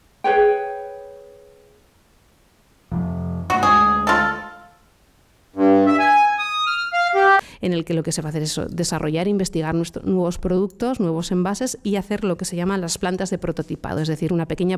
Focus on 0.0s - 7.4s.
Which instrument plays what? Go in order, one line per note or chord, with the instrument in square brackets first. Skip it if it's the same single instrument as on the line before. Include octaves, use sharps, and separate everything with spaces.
[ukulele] G#4 B4 C#5 G5
[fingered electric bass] F2 C3 F3
[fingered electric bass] G2 A3 [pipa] F#4
[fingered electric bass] D2 G#3 [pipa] G#4
[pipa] F4 A4
[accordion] G2
E5
G#5
D#6
F6
F5
G4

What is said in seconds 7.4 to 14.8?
en el que lo que se va a hacer es desarrollar, investigar nuevos productos, nuevos envases y hacer lo que se llaman las plantas de prototipado, es decir, una pequeña